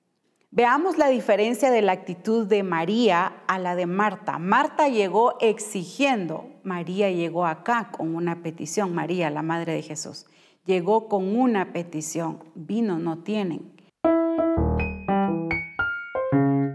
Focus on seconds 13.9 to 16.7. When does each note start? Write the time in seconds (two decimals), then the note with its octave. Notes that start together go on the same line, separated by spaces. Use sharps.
14.04 E4
14.38 E4
14.57 D#1
14.80 D#7
15.08 G3
15.28 E3
15.51 C#7
15.79 F6
16.15 C5
16.32 C#3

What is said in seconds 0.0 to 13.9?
Veamos la diferencia de la actitud de María a la de Marta. Marta llegó exigiendo, María llegó acá con una petición, María, la madre de Jesús, llegó con una petición, vino no tienen.